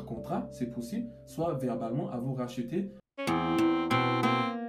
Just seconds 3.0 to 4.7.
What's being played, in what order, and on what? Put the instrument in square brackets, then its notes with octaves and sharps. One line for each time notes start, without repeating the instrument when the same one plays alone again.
[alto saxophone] C#4
[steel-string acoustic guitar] E2 [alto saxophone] C4
[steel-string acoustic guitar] E2
[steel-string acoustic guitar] B2 [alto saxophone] C4
[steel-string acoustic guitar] A#3 [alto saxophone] C4